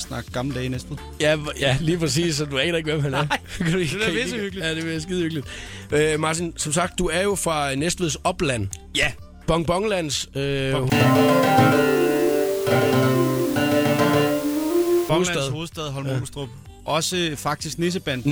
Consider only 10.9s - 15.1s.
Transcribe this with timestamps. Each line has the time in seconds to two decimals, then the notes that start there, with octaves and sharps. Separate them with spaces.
10.92 D3
11.00 C3 D#5
11.11 D3 D#5
11.22 D5
11.28 D3 F3 C5
11.43 D#3 G3 A#4
11.57 C3 D#3 G#4
11.72 D3 G#4
11.86 G4
11.96 F4
12.07 D#4
12.18 F4
12.28 G4
12.67 D3
12.71 C3 D#3
12.81 D3
12.93 C3
13.03 C3
13.14 F4
13.24 D#4
13.35 F4
13.46 D4
13.56 D3
13.71 D3
13.85 D3
13.99 D3 F3
14.13 D3
14.42 D4
14.56 D#4
14.70 F4
14.85 F4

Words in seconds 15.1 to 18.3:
hovedstad. hovedstad, Holmolstrup. Også øh, faktisk Nissebanden.